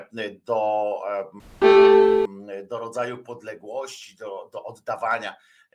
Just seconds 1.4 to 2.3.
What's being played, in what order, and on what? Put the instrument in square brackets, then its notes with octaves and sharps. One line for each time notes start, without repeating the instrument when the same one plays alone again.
[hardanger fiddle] A3 [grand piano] G4